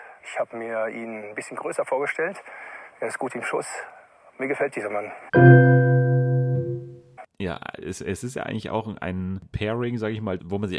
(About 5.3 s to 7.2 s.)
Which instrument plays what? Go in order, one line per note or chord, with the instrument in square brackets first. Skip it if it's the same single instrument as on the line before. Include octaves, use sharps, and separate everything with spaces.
[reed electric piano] C3 F4 B4 G6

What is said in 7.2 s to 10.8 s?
Ja, es, es ist ja eigentlich auch ein Pairing, sage ich mal, wo man sich